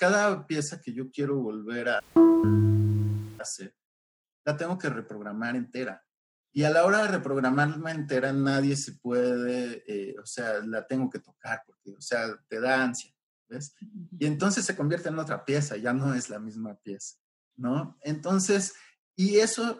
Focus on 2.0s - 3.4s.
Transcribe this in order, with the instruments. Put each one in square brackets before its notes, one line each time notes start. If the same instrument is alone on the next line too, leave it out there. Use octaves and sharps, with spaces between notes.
[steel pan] E4
[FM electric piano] G#2